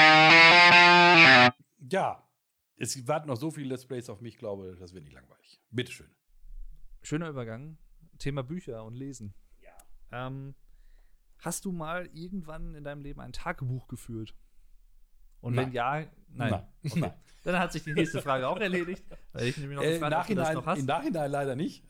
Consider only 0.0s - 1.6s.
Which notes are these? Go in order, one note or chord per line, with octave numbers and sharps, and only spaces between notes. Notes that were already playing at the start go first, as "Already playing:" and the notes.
Already playing: D#3
E3
F3
F3
E3
C3
B2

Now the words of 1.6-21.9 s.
ja, es warten noch so viele Let's Plays auf mich, glaube das wird nicht langweilig. Bitteschön. Schöner Übergang. Thema Bücher und Lesen. Ja. Ähm, hast du mal irgendwann in deinem Leben ein Tagebuch geführt? Und Nein. wenn ja, nein. Nein. Okay. Nein. Dann hat sich die nächste Frage auch erledigt, weil ich nämlich noch Äh, Im, gefragt habe, ob du das Nachhinein, noch hast. Im Nachhinein leider nicht,